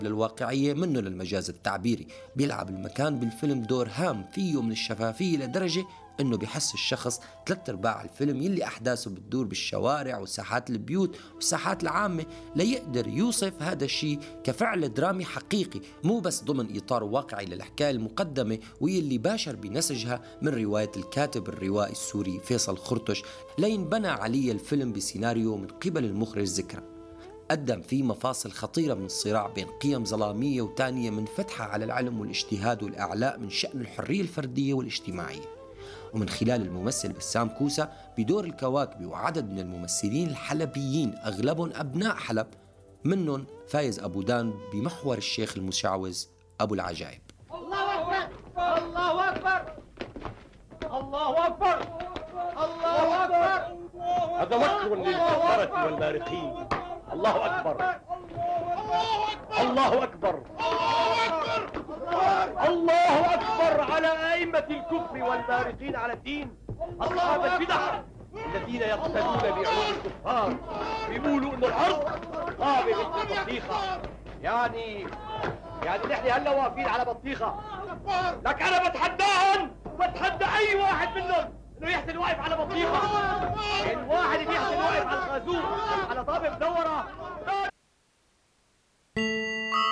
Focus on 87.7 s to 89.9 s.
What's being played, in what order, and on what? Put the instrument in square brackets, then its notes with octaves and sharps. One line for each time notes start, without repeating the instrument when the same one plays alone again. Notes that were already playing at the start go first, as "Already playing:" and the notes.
[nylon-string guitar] A3 [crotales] B6 F7
[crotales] C#6 D#6 E6